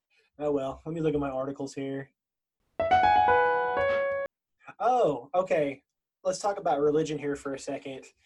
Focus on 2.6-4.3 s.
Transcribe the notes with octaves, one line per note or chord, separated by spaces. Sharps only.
E5
F#5
G#5
F#5
B4
C#5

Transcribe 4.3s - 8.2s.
Oh, okay. Let's talk about religion here for a second.